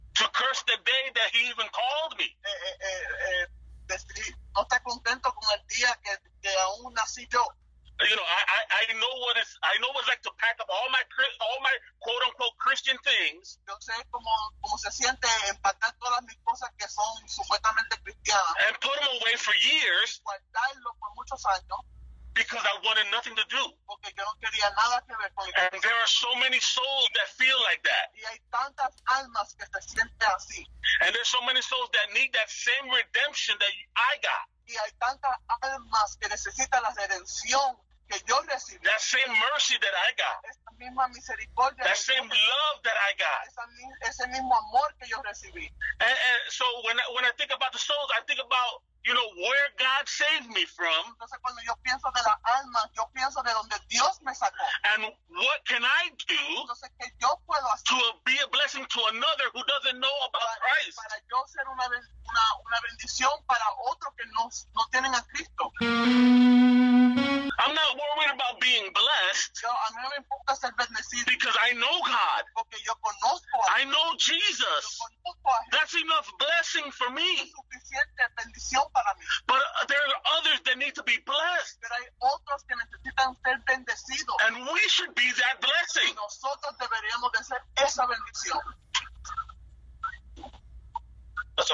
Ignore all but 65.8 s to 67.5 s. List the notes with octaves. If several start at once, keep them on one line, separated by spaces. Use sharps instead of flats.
A#3
B3
C#4